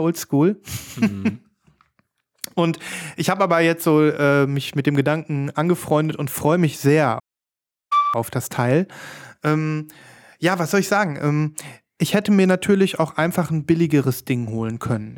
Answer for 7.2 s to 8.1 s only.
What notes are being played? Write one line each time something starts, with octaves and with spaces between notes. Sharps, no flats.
D6